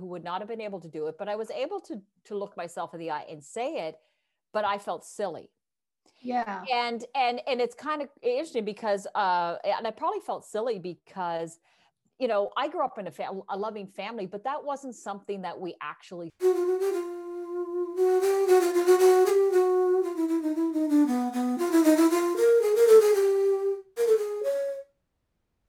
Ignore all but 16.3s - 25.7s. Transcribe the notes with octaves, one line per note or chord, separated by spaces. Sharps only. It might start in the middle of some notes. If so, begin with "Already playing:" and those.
F#4
F4
F#4
G4
F4
F#4
G4
F#4
F4
F4
F#4
F#4
G#4
G4
F#4
F4
E4
E4
D#4
E4
D#4
D4
B3
B3
F4
E4
D#4
E4
F4
A#4
G#4
A#4
A4
G#4
G4
A#4
A4
G#4
C#5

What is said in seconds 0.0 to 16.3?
who would not have been able to do it but i was able to to look myself in the eye and say it but i felt silly. Yeah. And and and it's kind of interesting because uh and i probably felt silly because you know, I grew up in a, fam- a loving family, but that wasn't something that we actually